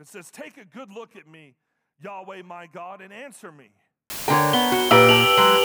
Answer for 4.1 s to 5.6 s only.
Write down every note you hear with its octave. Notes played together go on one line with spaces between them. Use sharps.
D3 A#4 C#5 G5
B3 G7
F#4
A#2 G4 B4 F5 E6 D7
A5 E6 F7 F#7
F#3 G#3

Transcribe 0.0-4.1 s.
It says, Take a good look at me, Yahweh my God, and answer me.